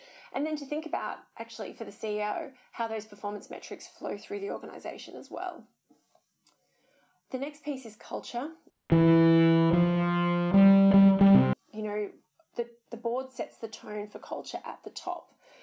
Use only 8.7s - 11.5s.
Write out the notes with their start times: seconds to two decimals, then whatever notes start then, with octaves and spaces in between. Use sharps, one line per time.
8.92 E3
9.73 F3
10.54 G3
10.94 G3
11.21 G3
11.35 C3